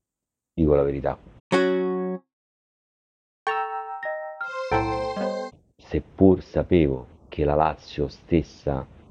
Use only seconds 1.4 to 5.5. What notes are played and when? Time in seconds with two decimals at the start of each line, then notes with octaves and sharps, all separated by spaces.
1.52 F#3 C#4 F#4
3.47 A4 G5 A#5 C#6 E6 A6 F7
4.03 D#5 A#6
4.41 C5 C6 F6
4.72 B1 A2 E4 A4 F#5 G5 A#5 D7
5.16 G3 B3 C#5 D#5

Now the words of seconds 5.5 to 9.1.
seppur sapevo che la Lazio stessa